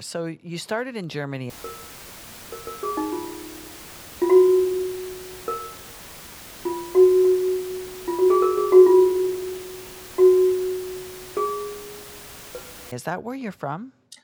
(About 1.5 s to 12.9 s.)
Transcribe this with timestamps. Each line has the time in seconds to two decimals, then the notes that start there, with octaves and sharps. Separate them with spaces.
1.64 A#4
2.52 A#4
2.67 A#4
2.83 G#4
2.97 D#4
3.12 F4
4.22 F4
4.30 F#4
5.48 A#4
6.65 F4
6.95 F#4
7.25 F#4
8.08 F4
8.19 F#4
8.30 G#4
8.42 A#4
8.57 G#4
8.72 F#4
8.86 F4
10.18 F#4
11.37 G#4
12.55 B4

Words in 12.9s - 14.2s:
Is that where you're from?